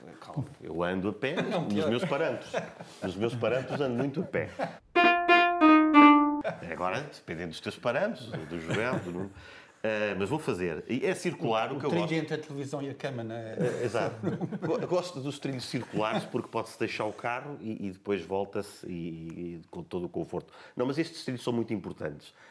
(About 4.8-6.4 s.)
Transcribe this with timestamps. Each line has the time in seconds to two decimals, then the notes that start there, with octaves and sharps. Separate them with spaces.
4.96 F4
5.29 F4
5.61 D#4
5.94 D4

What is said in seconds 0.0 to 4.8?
Calma, eu ando a pé nos meus parâmetros. Nos meus parâmetros ando muito a pé.